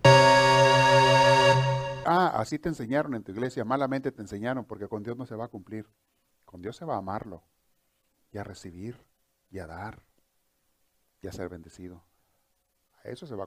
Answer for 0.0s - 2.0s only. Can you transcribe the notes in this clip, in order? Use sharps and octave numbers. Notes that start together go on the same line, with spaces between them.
C3 C#5 A#5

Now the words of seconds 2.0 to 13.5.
Ah, así te enseñaron en tu iglesia. Malamente te enseñaron porque con Dios no se va a cumplir. Con Dios se va a amarlo y a recibir y a dar y a ser bendecido. A eso se va